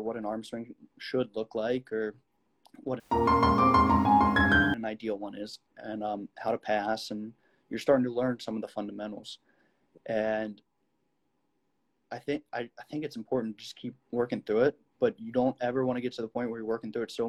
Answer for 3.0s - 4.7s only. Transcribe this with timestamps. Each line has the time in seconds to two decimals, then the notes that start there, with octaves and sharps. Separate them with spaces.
3.11 A#2 A#5
3.27 A#2 C6
3.43 G#3 C6
3.58 C4 D6
3.74 G#2 C6
3.89 G#2 A#5
4.05 G#2 G#5
4.20 G#2 C6
4.36 G2 G#6
4.51 D3 G6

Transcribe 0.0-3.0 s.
what an arm swing should look like or what